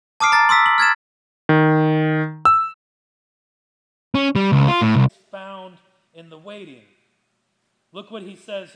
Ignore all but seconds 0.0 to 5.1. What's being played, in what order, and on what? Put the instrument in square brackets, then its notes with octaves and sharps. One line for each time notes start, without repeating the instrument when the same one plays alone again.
[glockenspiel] A5 D6 D#6 F6 C7 D7
A#5 A6 C7
C6 D#6 E6 B6
F#7
F6 G#6 A6 E7
[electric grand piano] D#3
E6
[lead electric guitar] C#4
G3
C#2
F4
A2
C2